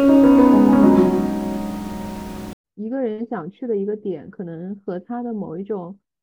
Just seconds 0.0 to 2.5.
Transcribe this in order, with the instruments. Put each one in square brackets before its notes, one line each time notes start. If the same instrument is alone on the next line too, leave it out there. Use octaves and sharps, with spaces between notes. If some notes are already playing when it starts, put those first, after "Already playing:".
Already playing: [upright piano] C#4
[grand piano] D#4
[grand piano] B3 [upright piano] C#4
[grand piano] B3
G#3
G#3
[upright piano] C#4
[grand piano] F#3 [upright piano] D#4
[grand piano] F#3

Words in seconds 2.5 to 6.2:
一个人想去的一个点，可能和他的某一种。